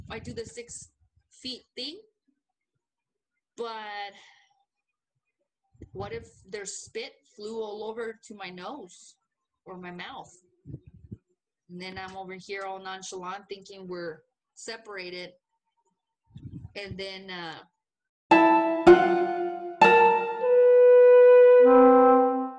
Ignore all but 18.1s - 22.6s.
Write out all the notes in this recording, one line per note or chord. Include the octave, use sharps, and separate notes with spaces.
E4 A5
F4 F#5
A#4 A5
B4
C4